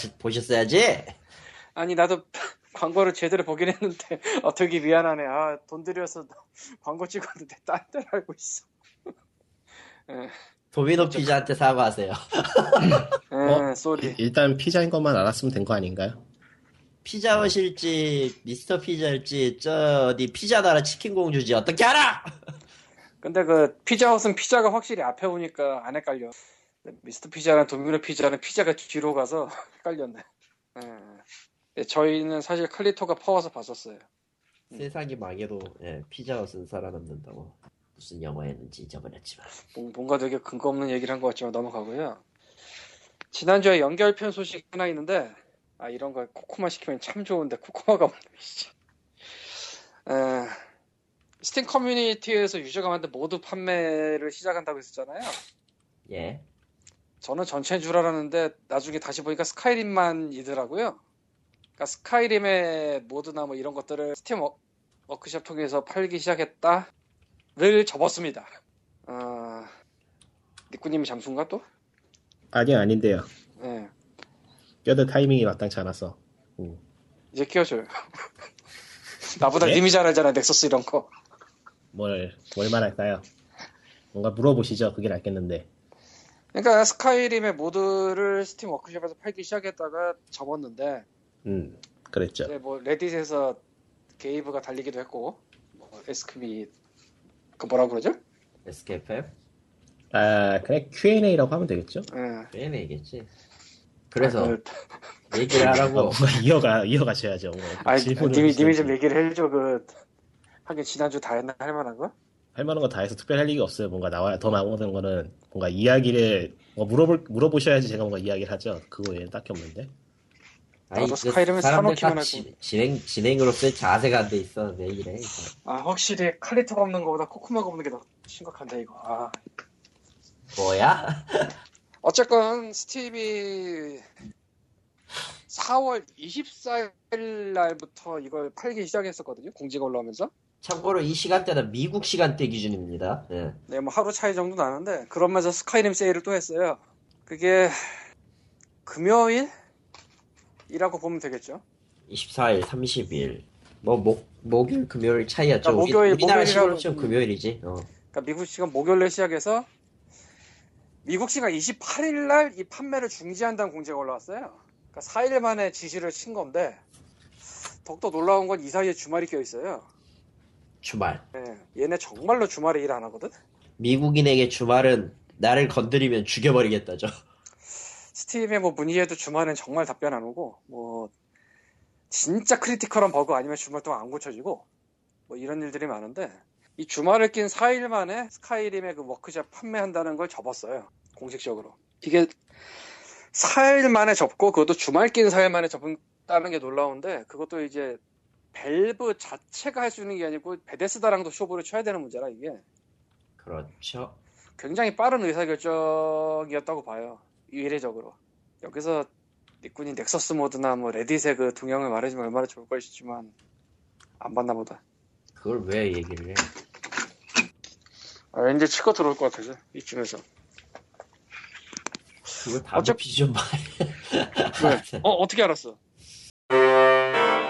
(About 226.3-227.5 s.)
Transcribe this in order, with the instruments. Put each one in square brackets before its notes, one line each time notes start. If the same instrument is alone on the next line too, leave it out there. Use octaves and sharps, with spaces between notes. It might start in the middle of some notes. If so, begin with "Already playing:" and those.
[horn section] C3
D#3 G3 A3 A#3 E4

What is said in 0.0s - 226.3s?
보셨어야지. 아니 나도 광고를 제대로 보긴 했는데 어, 되게 미안하네. 아, 돈 들여서 광고 찍었는데 딴 데로 알고 있어. 예, 도미노 피자한테 사과하세요. 예, 어? sorry. 일단 피자인 것만 알았으면 된 거 아닌가요? 피자헛일지 미스터 피자일지 저 어디 피자 나라 치킨 공주지 어떻게 알아? 근데 그 피자헛은 피자가 확실히 앞에 오니까 안 헷갈려. 미스터 피자랑 도미노 피자는 피자가 뒤로 가서 헷갈렸네. 예. 예, 저희는 사실 칼리토가 퍼와서 봤었어요. 세상이 망해도 예, 피자헛은 살아남는다고 무슨 영화였는지 잊어버렸지만 뭐- 뭔가 되게 근거 없는 얘기를 한 것 같지만 넘어가고요. 지난주에 연결편 소식 하나 있는데 아 이런 거 코코마 시키면 참 좋은데 코코마가 없네. 씨. 에, 스팀 커뮤니티에서 유저가 만든 mod 판매를 시작한다고 했었잖아요. 예 저는 전체인 줄 알았는데 나중에 다시 보니까 스카이림만이더라고요. 그러니까 스카이림의 mod나 뭐 이런 것들을 스팀 워, 워크샵 통해서 팔기 시작했다를 접었습니다. 어, 니꾸님이 잠수인가 또? 아니요, 아닌데요. 예. 껴들 타이밍이 마땅치 않아서. 음. 이제 끼워줘요. 나보다 예? 님이 잘 알잖아, 넥서스 이런 거. 뭘, 뭘 말할까요? 뭔가 물어보시죠. 그게 낫겠는데. 그러니까 스카이림의 mod를 스팀 워크숍에서 팔기 시작했다가 접었는데, 음, 그랬죠. 이제 뭐 레딧에서 게이브가 달리기도 했고, 뭐 에스크미 그 뭐라 그러죠? SKFM 아, 그냥 Q&A라고 하면 되겠죠? 예. 얘네겠지 그래서 그, 얘기를 어, 하라고 뭔가 이어가, 이어가셔야죠. 뭐 아니, 님이, 님이. 좀 얘기를 해줘, 그, 하긴 지난주 다 했나 할 만한 거? 할 만한 거 다 해서 특별히 할 얘기 없어요. 뭔가 나와, 더 나오는 거는 뭔가 이야기를, 뭐 물어볼, 물어보셔야지 제가 뭔가 이야기를 하죠. 그거 외에는 딱히 없는데. 아니, 그 사람들 사놓기만 딱 하고. 지- 진행 진행으로서의 자세가 안 돼 있어 왜 이래 이거. 아, 확실히 칼리토가 없는 거보다 코코마가 없는 게 더 심각한데, 이거. 아. 뭐야? 어쨌건 스팀이 4월 24일 날부터 이걸 팔기 시작했었거든요. 공지가 올라오면서. 참고로 이 시간대는 미국 시간대 기준입니다. 예. 네, 뭐 하루 차이 정도 나는데 그러면서 스카이림 세일을 또 했어요. 그게 금요일? 이라고 보면 되겠죠. 24일, 30일. 뭐 목, 목요일 금요일 차이였죠. 그러니까 목요일, 우리나라 시간으로 치면 금요일이지. 어. 그러니까 미국 시간 목요일에 시작해서 미국 시간 28일 날 이 판매를 중지한다는 공지가 올라왔어요. 그러니까 4일 만에 지시를 친 건데 더욱더 놀라운 건 이 사이에 주말이 껴 있어요. 주말. 예, 얘네 정말로 주말에 일 안 하거든. 미국인에게 주말은 나를 건드리면 죽여버리겠다죠. 스팀에 뭐 문의해도 주말엔 정말 답변 안 오고 뭐 진짜 critical한 버그 아니면 주말 동안 안 고쳐지고 뭐 이런 일들이 많은데 이 주말을 낀 4일 만에 스카이림의 그 워크샵 판매한다는 걸 접었어요 공식적으로 이게 4일 만에 접고 그것도 주말 낀 4일 만에 접은다는 게 놀라운데 그것도 이제 밸브 자체가 할 수 있는 게 아니고 베데스다랑도 쇼부를 쳐야 되는 문제라 이게 그렇죠. 굉장히 빠른 의사결정이었다고 봐요. 이례적으로. 여기서 니꾼이 넥서스 모드나 뭐 레딧의 그 동향을 말해주면 얼마나 좋을 것이지만 안 봤나 보다. 그걸 왜 얘기를 해? 아, 왠지 치고 들어올 것 같아서 이쯤에서. 그걸 담배 어차피- 피지 좀 말해. 어 어떻게 알았어?